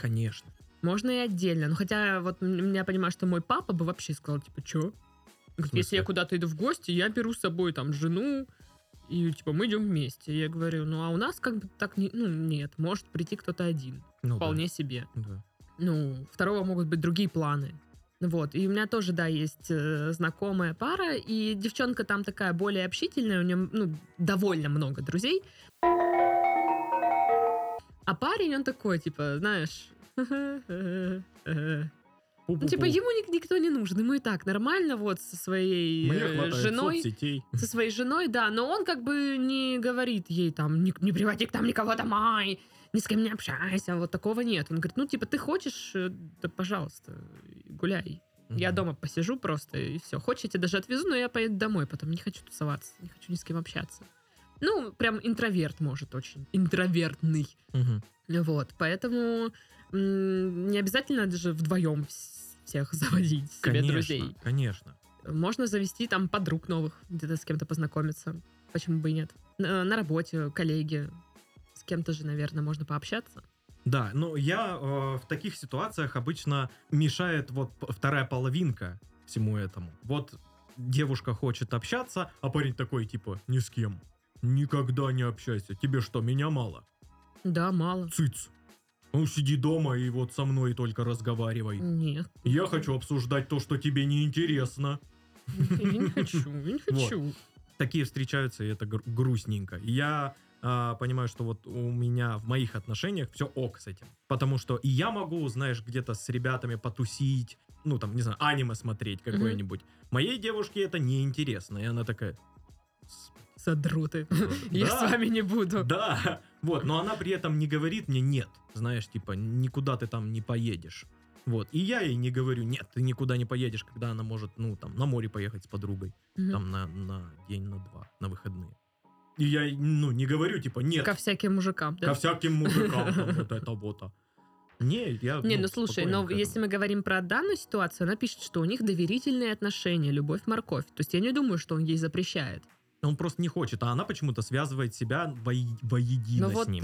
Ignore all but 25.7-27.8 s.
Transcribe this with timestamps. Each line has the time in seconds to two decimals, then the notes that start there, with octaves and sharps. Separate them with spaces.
25.83 F4 F5
26.00 E5
26.13 G5
26.19 C#5 F5
26.44 G5
26.56 E4
26.68 A#5
26.92 C#5 A#5
27.02 F5
27.11 G5
27.29 A#4 F5
27.47 A5